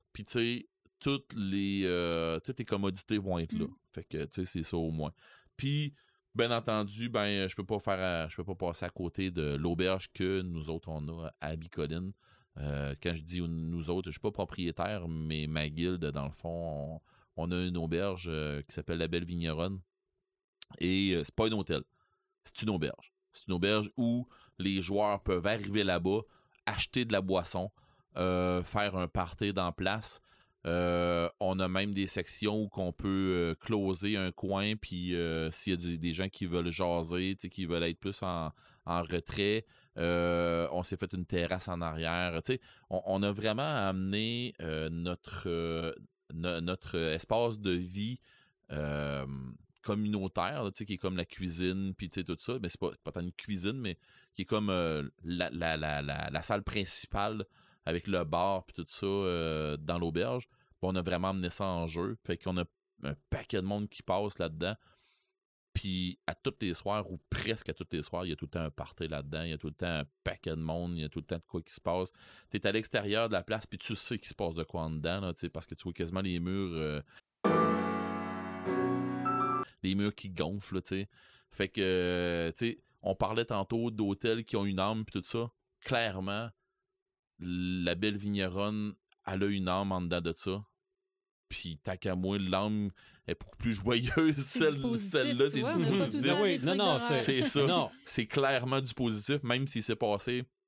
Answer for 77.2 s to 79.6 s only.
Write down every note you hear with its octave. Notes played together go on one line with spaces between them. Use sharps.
F#2 E3 A3 D6
B2 F#3 C#4
E6
D6